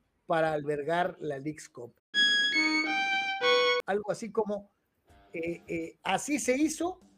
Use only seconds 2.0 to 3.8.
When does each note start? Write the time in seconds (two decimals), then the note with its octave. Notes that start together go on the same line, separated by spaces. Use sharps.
2.15 G#6
2.55 D#4 C#7
2.87 G5
3.42 B4 C#6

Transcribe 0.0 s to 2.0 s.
para albergar la League's Cup.